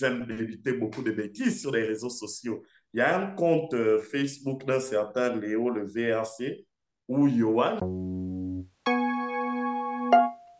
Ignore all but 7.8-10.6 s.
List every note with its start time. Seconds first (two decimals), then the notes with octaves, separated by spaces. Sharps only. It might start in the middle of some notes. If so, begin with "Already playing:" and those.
7.81 F#2
8.86 B3 G#5 C#6
10.12 F5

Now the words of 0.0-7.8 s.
aiment éviter beaucoup de bêtises sur les réseaux sociaux. Il y a un compte euh, Facebook d'un certain Léo, le VRC, ou Johan,